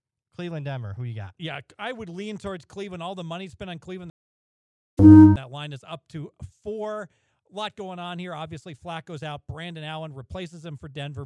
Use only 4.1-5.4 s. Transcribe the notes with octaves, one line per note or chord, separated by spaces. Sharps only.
G2 D#4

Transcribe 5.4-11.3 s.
That line is up to four. Lot going on here. Obviously, Flacco's out. Brandon Allen replaces him for Denver.